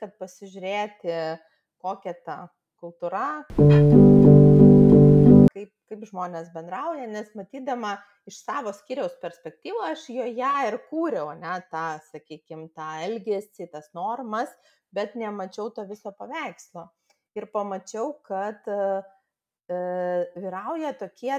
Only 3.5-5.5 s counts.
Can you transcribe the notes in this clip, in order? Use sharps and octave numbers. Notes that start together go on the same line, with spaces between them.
D3
G3 B3
D3
G3 B3
D3
G3 B3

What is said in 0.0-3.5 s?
kad pasižiūrėti, kokia ta kultūra,